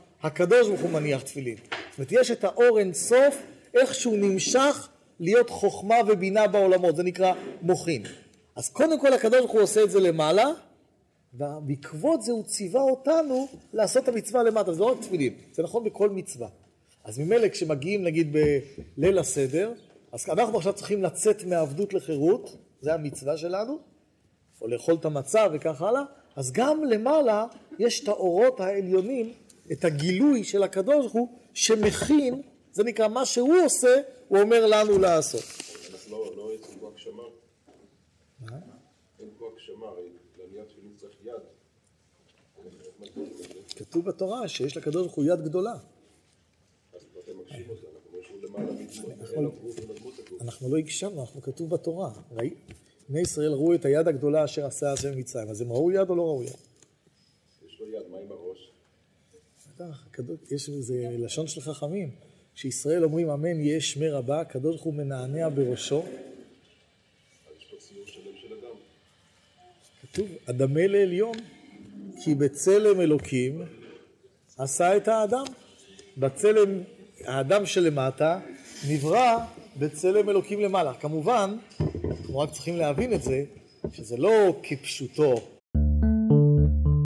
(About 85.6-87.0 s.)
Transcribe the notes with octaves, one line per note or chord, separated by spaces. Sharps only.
D2
A3
D3
D2
D3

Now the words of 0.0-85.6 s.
הקדוש ברוך הוא מניח תפילין. זאת אומרת, יש את האור אין סוף, איך שהוא נמשך להיות חוכמה ובינה בעולמות, זה נקרא מוחין. אז קודם כל הקדוש ברוך הוא עושה את זה למעלה, ובעקבות זה הוא ציווה אותנו לעשות את המצווה למטה, זה לא רק תפילין, זה נכון בכל מצווה. אז ממילא כשמגיעים נגיד בליל הסדר, אז אנחנו עכשיו צריכים לצאת מעבדות לחירות, זה המצווה שלנו, או לאכול את המצה וכך הלאה, אז גם למעלה יש את האורות העליונים, את הגילוי של הקדוש ברוך הוא, שמכין, זה נקרא מה שהוא עושה, הוא אומר לנו לעשות. אנחנו לא, לא יצאו בהגשמה. מה? בעצם פה הגשמה, הרי לעליית תפילין צריך יד. זה? כתוב בתורה שיש לקדוש ברוך הוא יד גדולה. אז אתם מגשים אותה, אנחנו הגוף. אנחנו לא הגשמנו, אנחנו כתוב בתורה. בני ישראל ראו את היד הגדולה אשר עשה השם במצרים, אז הם ראו יד או לא ראו יד? יש לו יד, מה עם הראש? יש איזה לשון של חכמים, שישראל אומרים אמן יהיה שמי רבה, הקדוש ברוך הוא מנענע בראשו. כתוב, אדמה לעליון, כי בצלם אלוקים עשה את האדם. בצלם, האדם שלמטה נברא בצלם אלוקים למעלה. כמובן, אנחנו רק צריכים להבין את זה, שזה לא כפשוטו